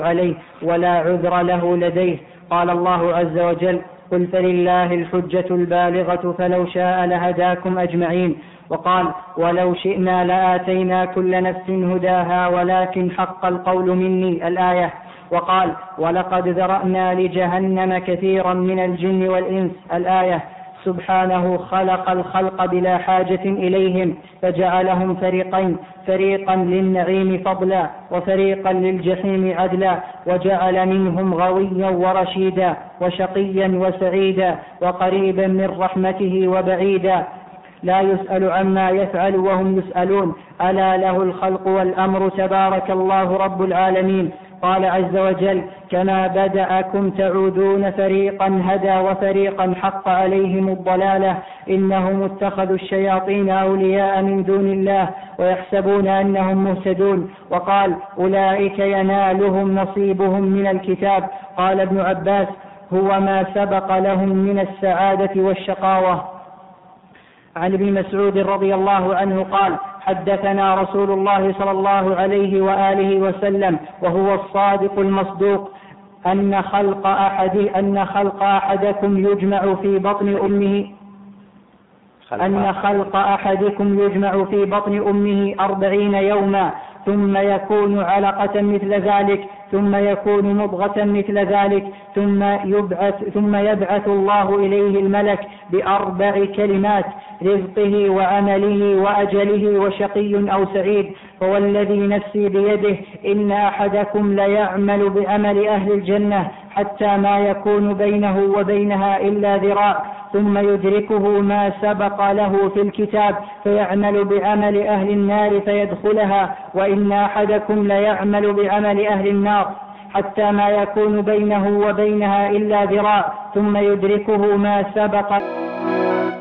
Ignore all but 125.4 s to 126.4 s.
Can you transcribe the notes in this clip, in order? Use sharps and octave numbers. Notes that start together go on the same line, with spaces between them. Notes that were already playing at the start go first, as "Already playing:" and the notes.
Already playing: B2 F#3 B3 E4 G#5
G#5
F#5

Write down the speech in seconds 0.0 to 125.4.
عليه ولا عذر له لديه. قال الله عز وجل قل فلله الحجة البالغة فلو شاء لهداكم أجمعين. وقال ولو شئنا لآتينا كل نفس هداها ولكن حق القول مني الآية. وقال ولقد ذرأنا لجهنم كثيرا من الجن والإنس الآية. سبحانه خلق الخلق بلا حاجة إليهم فجعلهم فريقين فريقا للنعيم فضلا وفريقا للجحيم عدلا وجعل منهم غويا ورشيدا وشقيا وسعيدا وقريبا من رحمته وبعيدا. لا يسأل عما يفعل وهم يسألون. ألا له الخلق والأمر تبارك الله رب العالمين. قال عز وجل كما بدأكم تعودون فريقا هدى وفريقا حق عليهم الضلالة إنهم اتخذوا الشياطين أولياء من دون الله ويحسبون أنهم مهتدون. وقال أولئك ينالهم نصيبهم من الكتاب. قال ابن عباس هو ما سبق لهم من السعادة والشقاوة. عن ابن مسعود رضي الله عنه قال حدثنا رسول الله صلى الله عليه وآله وسلم وهو الصادق المصدوق أن خلق أحد أن خلق أحدكم يجمع في بطن أمه أن خلق أحدكم يجمع في بطن أمه أربعين يوما ثم يكون علقة مثل ذلك. ثم يكون مضغة مثل ذلك ثم يبعث ثم يبعث الله إليه الملك بأربع كلمات رزقه وعمله وأجله وشقي أو سعيد فوالذي نفسي بيده إن أحدكم ليعمل بعمل أهل الجنة حتى ما يكون بينه وبينها إلا ذراع. ثم يدركه ما سبق له في الكتاب فيعمل بعمل أهل النار فيدخلها وإن أحدكم ليعمل بعمل أهل النار حتى ما يكون بينه وبينها إلا ذراع ثم يدركه ما سبق